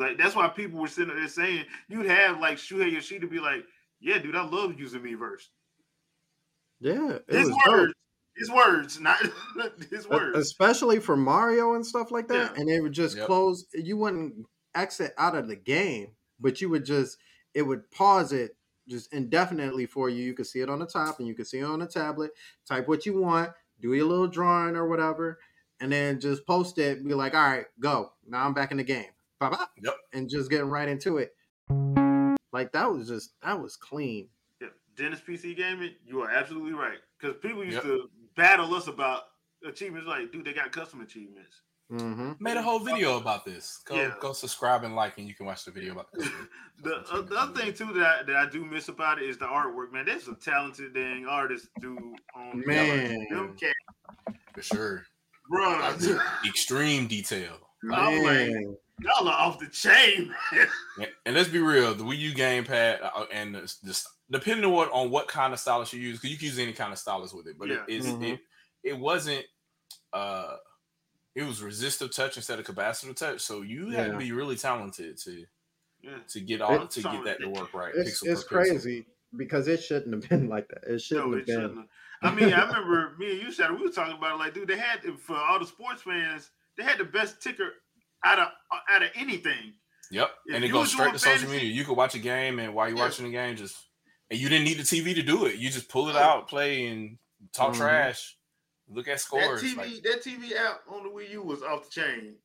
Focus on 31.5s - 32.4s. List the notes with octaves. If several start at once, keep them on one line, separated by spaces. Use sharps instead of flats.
C#3
C#4